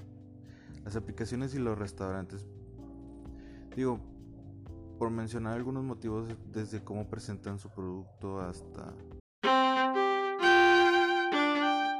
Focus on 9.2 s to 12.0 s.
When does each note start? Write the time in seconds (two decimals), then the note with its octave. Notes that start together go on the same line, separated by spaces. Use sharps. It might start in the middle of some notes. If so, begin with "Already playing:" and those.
9.43 C4
9.94 G4
10.39 F4 G5
11.31 D4
11.62 G5